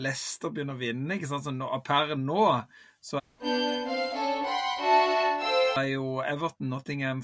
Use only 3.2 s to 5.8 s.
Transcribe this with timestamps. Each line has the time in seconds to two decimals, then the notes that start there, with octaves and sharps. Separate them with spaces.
3.40 B3 D4 G6
3.82 C4 F5
4.12 C#4 D4 A4
4.43 F#5 G5 B5 C6
4.80 D4 F#4 E5 A5
5.40 A4 C5 F5 G5 E6